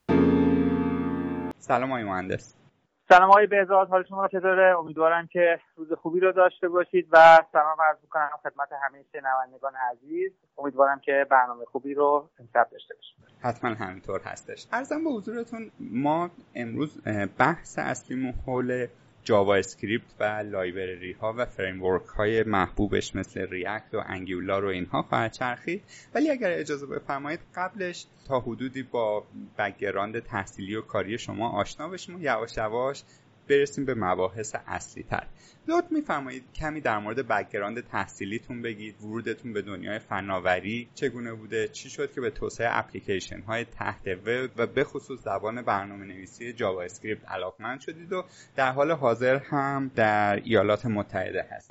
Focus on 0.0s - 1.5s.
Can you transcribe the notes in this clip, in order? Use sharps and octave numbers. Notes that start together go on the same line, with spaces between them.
F2 C#3 F3 A#3